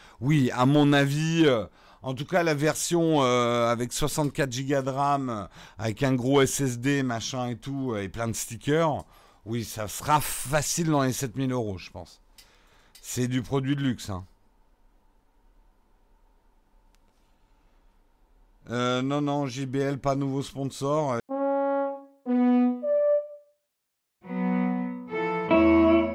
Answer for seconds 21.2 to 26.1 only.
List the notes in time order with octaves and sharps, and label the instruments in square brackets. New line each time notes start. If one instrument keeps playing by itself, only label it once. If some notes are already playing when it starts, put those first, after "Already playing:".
[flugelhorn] C#4
[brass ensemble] B3
D5
[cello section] F#3 B3
E3 F3 A4
[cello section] E2 A3 C#5 [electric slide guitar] E4